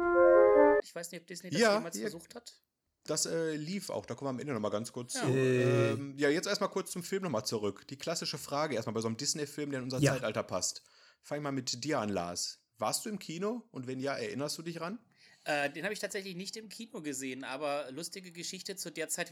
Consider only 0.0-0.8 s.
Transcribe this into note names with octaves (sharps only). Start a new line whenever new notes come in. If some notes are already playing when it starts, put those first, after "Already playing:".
Already playing: F4
C5
D#5
G#4
D4 D5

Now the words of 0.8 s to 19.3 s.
Ich weiß nicht, ob Disney das ja, jemals ja. versucht hat. Das äh, lief auch, da kommen wir am Ende nochmal ganz kurz ja. zu. Ähm, ja, jetzt erstmal kurz zum Film nochmal zurück. Die klassische Frage erstmal bei so einem Disney-Film, der in unser ja. Zeitalter passt. Fang mal mit dir an, Lars. Warst du im Kino? Und wenn ja, erinnerst du dich ran? Äh, den habe ich tatsächlich nicht im Kino gesehen, aber lustige Geschichte, zu der Zeit